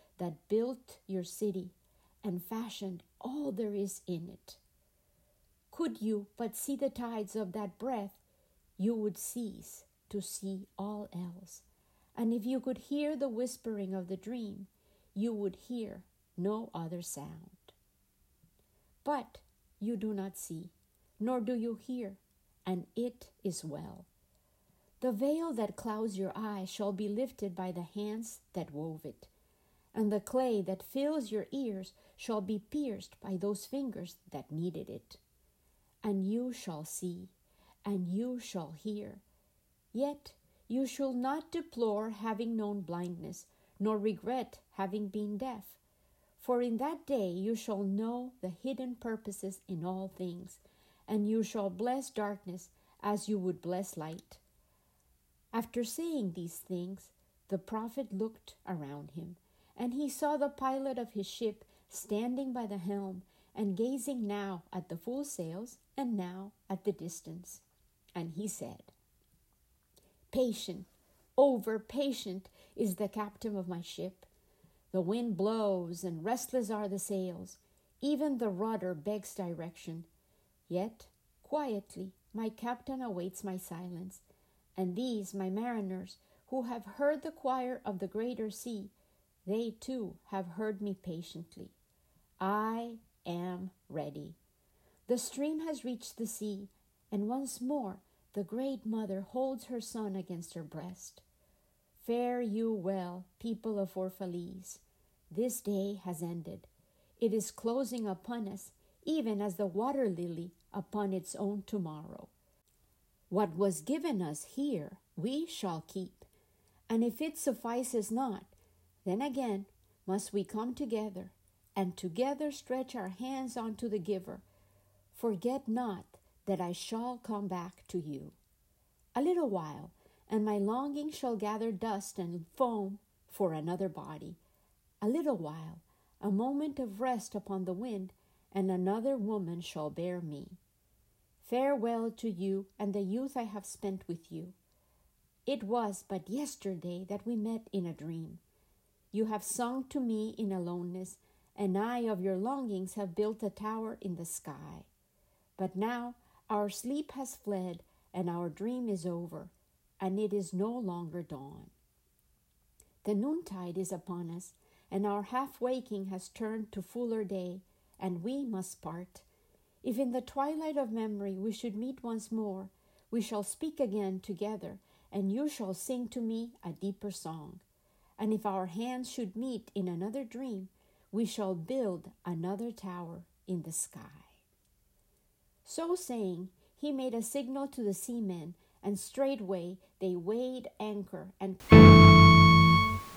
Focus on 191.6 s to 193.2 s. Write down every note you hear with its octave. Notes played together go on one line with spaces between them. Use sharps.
F#1 G2 E3 A3 C#6